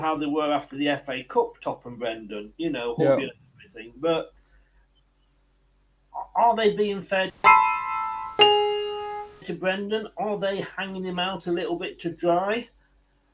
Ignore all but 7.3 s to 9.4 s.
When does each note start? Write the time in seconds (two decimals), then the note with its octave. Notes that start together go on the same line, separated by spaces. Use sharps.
7.44 A5 B5 C6 E6 C7 D#7
8.39 G#4 F7